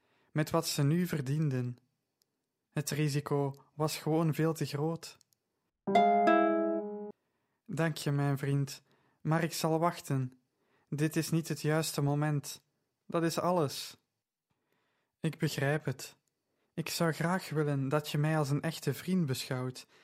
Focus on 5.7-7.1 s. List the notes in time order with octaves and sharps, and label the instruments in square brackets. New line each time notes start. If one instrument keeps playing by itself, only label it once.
[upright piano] G3
[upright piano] G#3 [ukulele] F5
[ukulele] E4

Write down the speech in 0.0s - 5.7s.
met wat ze nu verdienden. Het risico was gewoon veel te groot.